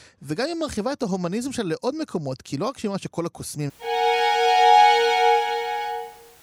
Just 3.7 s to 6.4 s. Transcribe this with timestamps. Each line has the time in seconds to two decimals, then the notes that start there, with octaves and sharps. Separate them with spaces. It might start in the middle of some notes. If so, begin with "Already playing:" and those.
3.84 A#4 F#5 G#5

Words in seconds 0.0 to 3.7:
וגם היא מרחיבה את ההומניזם שלה לעוד מקומות, כי לא רק שהיא אמרה שכל הקוסמים